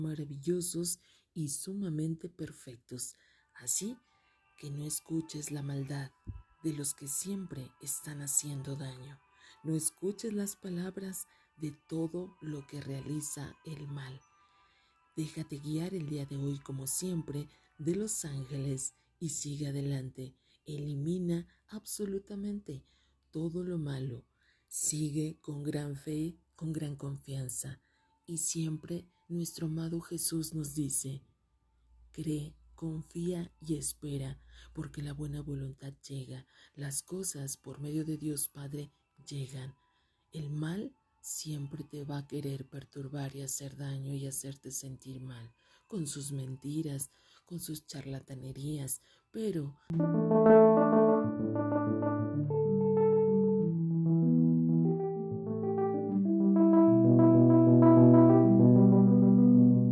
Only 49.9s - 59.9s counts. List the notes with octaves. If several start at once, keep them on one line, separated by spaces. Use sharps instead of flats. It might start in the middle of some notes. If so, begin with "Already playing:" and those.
Already playing: E3
D4
A3
A3
A3
A4
D4
A3
D4
A2
A2
D4
D4
A2
D4
A2
D3
A4
G3
A4
A4
A4
G3
A4
E3
E3
E3
E3
B3
E3
E3
E3
G4
G4
A3
A2
A3
G4
G4
D4
G3
E4
G3
E4
E4
B2
B2
E4
B2
E4
B2
E4
B2
E4
G4
G3
B2
G3
G3
B3
G3
B3
B2
B2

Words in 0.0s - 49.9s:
maravillosos y sumamente perfectos. Así que no escuches la maldad de los que siempre están haciendo daño. No escuches las palabras de todo lo que realiza el mal. Déjate guiar el día de hoy como siempre de los ángeles y sigue adelante. Elimina absolutamente todo lo malo. Sigue con gran fe, con gran confianza. Y siempre nuestro amado Jesús nos dice, cree, confía y espera, porque la buena voluntad llega. Las cosas por medio de Dios Padre llegan. El mal siempre te va a querer perturbar y hacer daño y hacerte sentir mal, con sus mentiras, con sus charlatanerías, pero